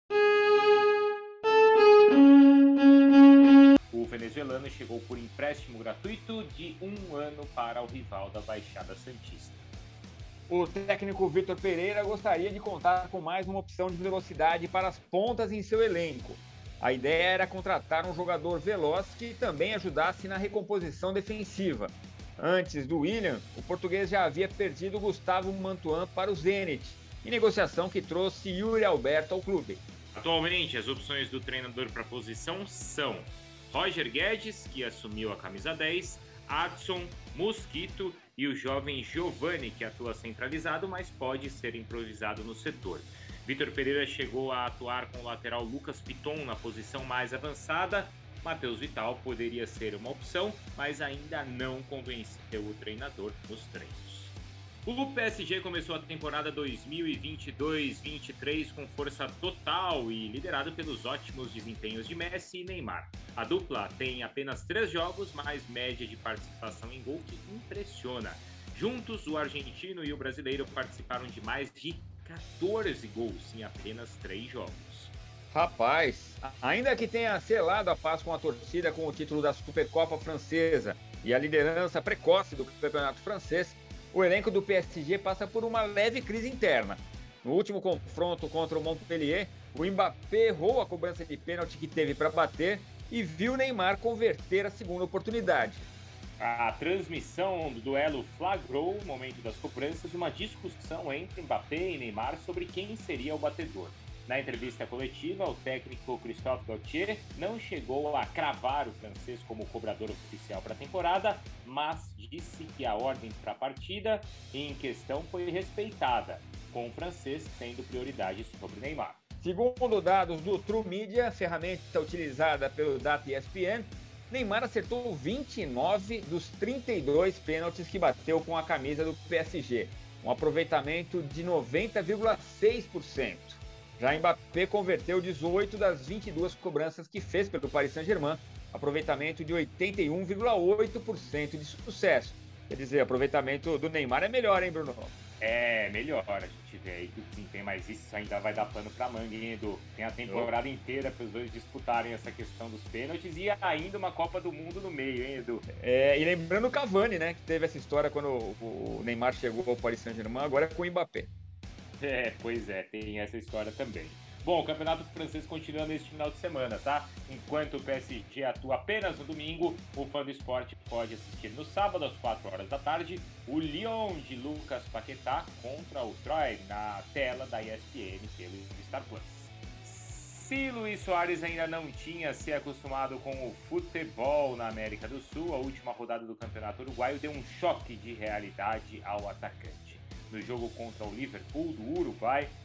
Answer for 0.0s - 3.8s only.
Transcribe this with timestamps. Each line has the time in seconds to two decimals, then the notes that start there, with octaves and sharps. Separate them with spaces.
0.12 G#4
1.44 A4
1.77 G#4
2.11 C#4
2.77 C#4
3.11 C#4
3.44 C#4